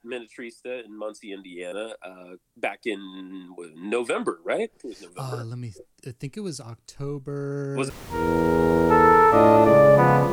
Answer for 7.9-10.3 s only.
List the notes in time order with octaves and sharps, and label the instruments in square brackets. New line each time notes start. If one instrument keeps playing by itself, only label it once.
[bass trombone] E2 [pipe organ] A#4
[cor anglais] A4
[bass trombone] A2 [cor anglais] D4 [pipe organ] F4 D#5
[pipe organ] C#3 G#3 [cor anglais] D5
[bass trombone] F3 [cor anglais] B3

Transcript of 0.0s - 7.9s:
Minnetrista in Muncie, Indiana, uh, back in November, right? It was November. Uh, let me. I think it was October. was